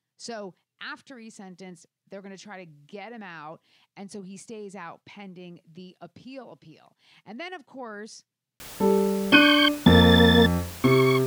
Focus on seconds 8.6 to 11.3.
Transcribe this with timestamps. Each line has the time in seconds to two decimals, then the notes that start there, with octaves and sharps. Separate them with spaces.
8.80 G3 A4
9.32 D4 C#6 F#6 G6 D#7
9.86 F2 A#3 A6
10.84 C3 C#6